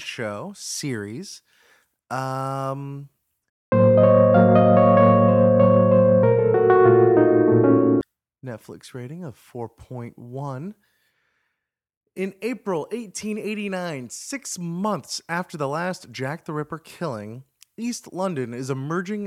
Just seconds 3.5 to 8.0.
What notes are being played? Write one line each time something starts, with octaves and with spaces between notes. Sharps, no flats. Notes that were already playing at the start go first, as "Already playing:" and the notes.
A2 F#3 A#3 C5
D#5
C#5
A2 F#3 A#3 F5
D#5
C#5
A2 F#3 A#3 C#5
C5
A2 F#3 A#3 C#5
C5
A#2 A3 A#4
A4
F#4
F#4
A#2 A3 F4
D#4
A#2 A3
C#4